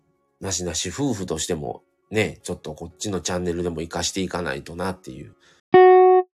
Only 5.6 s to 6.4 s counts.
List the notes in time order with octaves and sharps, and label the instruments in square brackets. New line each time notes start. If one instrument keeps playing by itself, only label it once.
[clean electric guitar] F#4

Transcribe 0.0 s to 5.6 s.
なしなし夫婦としても、ね、ちょっとこっちのチャンネルでも活かしていかないとなっていう